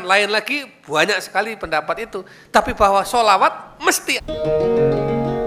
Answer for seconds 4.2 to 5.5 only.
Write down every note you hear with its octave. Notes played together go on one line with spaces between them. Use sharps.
D#4 A#4
D#3
F#3 A#3
C#3
G#3 C#4 G#4
A#3
D#4 F#4